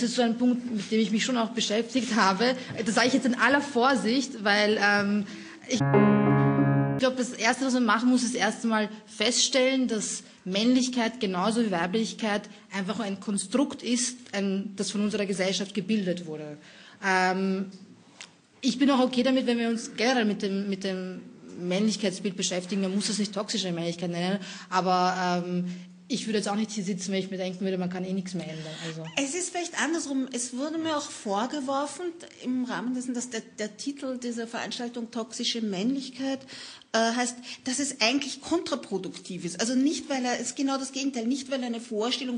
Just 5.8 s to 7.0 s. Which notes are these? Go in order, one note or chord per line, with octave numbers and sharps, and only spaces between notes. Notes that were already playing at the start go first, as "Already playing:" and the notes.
Already playing: C#3
G#3
C#3
C#3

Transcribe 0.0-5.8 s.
ist so ein Punkt, mit dem ich mich schon auch beschäftigt habe. Das sage ich jetzt in aller Vorsicht, weil ähm, ich